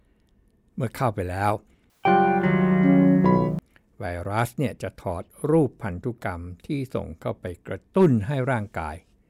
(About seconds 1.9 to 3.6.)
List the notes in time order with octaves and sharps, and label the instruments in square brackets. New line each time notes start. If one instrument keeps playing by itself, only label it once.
[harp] F#1 F#3 F#6 [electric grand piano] G3 F4 G4 [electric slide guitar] G5
[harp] C#2 D#3 [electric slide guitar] F#3
[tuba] C#4
[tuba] B1 [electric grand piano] F4 C#5 B5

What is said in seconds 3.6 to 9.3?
ไวรัสเนี่ยจะถอดรูปพันธุกรรมที่ส่งเข้าไปกระตุ้นให้ร่างกาย